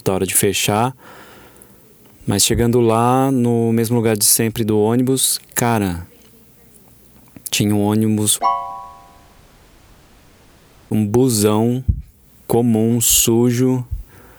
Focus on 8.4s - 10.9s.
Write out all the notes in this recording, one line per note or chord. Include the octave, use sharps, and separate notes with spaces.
C#5 F5 G5 B5 C#6